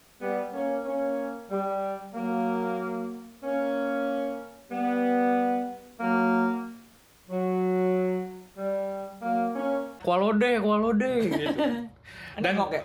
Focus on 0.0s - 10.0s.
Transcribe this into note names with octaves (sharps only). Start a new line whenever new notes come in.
G3 B3
A#3 C#4
A#3 C#4
G3
F#3 A#3
A#3 C#4
G3 B3
F#3 A#3
F#3
G3
F#3 A#3
A#3 C#4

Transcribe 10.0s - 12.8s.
kualode kualode gitu. Dan Nengok ya?